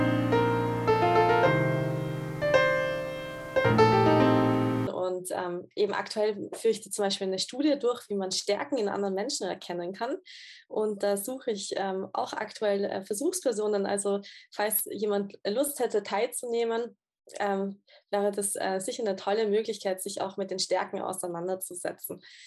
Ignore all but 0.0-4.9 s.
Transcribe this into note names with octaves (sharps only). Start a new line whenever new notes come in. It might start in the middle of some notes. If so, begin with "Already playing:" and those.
Already playing: A#1 A#2 C4 D4 D#4 C5
A#4
A4
F4
A4
A#4
C2 C3 D#3 C5
D5
C5
C5
A#1 A2 A#4
A4
G4
D#4
C4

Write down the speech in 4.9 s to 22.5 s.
Und ähm, eben aktuell führe ich zum Beispiel eine Studie durch, wie man Stärken in anderen Menschen erkennen kann. Und da suche ich ähm, auch aktuell äh, Versuchspersonen. Also falls jemand Lust hätte, teilzunehmen, ähm, wäre das äh, sicher eine tolle Möglichkeit, sich auch mit den Stärken auseinanderzusetzen.